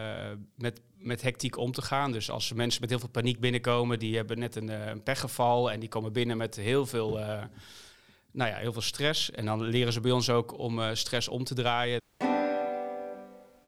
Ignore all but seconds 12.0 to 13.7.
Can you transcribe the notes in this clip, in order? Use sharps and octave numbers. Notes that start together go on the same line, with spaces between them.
G3 B3 C4 D4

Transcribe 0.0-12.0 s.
met, met hectiek om te gaan. Dus als mensen met heel veel paniek binnenkomen, die hebben net een, een pechgeval en die komen binnen met heel veel, nou ja, heel veel stress. En dan leren ze bij ons ook om eh, stress om te draaien.